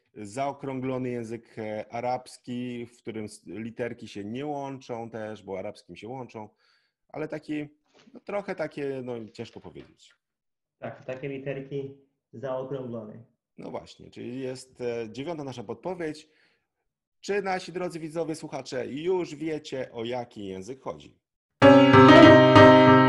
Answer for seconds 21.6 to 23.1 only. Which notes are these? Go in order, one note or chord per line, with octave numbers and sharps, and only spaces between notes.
C3 C#4
C3
D#4
E4
C3 D#4
C3 D#4
C3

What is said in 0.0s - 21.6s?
zaokrąglony język e, arabski, w którym literki się nie łączą też, bo arabskim się łączą, ale taki, no trochę takie, no ciężko powiedzieć. Tak, takie literki zaokrąglone. No właśnie, czyli jest e, dziewiąta nasza podpowiedź. Czy nasi drodzy widzowie, słuchacze już wiecie, o jaki język chodzi?